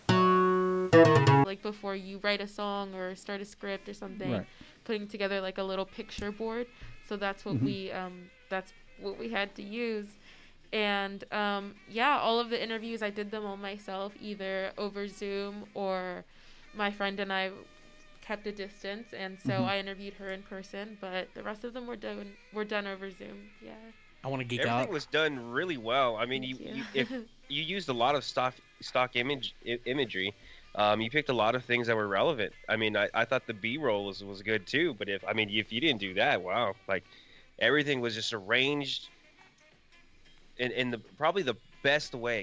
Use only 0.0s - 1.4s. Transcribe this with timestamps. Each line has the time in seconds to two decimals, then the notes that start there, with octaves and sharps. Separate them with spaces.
0.09 F#3
0.93 E3
1.05 D#3
1.15 C#3
1.27 C#3